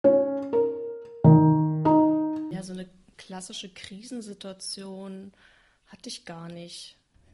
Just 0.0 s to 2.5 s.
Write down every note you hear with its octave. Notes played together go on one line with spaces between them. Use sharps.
C#4
A#4
D#3
D#4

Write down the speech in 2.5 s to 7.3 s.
Ja, so eine klassische Krisensituation hatte ich gar nicht.